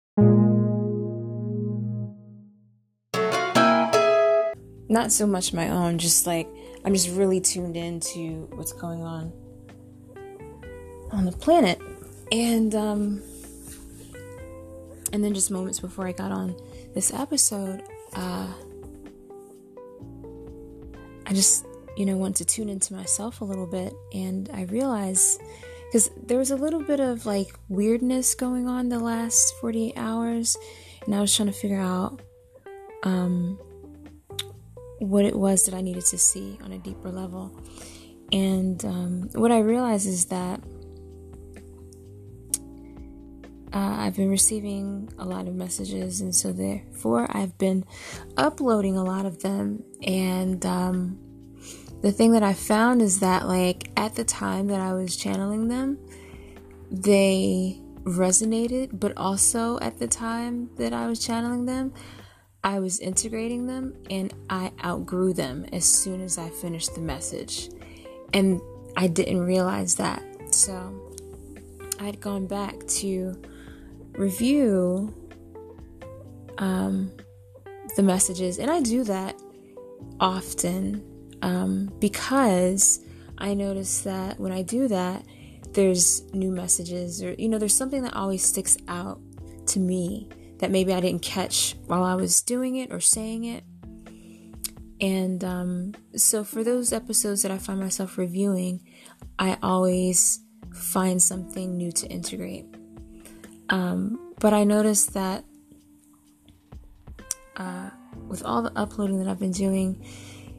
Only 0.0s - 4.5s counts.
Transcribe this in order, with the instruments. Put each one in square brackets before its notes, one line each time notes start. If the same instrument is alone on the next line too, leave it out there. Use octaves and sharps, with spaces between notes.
[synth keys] A#2 G#3
[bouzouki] F#3 A3
F4 F#4 F5
A#3 E4 G5 G#5
G#4 E5